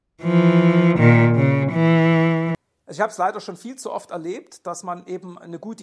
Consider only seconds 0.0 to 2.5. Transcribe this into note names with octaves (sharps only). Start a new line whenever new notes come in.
E3 F3
A#2 D#3
C#3
E3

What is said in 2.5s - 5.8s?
also ich habe es leider schon viel zu oft erlebt, dass man eben eine gute